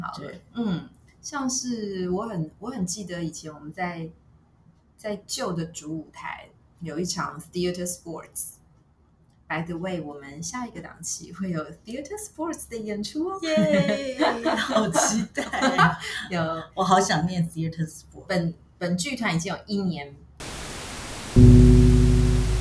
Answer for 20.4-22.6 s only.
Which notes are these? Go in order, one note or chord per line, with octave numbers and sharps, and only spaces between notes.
G#1 B2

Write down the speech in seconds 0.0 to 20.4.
好了对，嗯，像是我很我很记得以前我们在在旧的主舞台 有一场 theater sports。By the way，我们下一个档期会有 theater sports 的演出哦。耶，好期待啊！有 我好想念 theater Sports。本本剧团已经有一年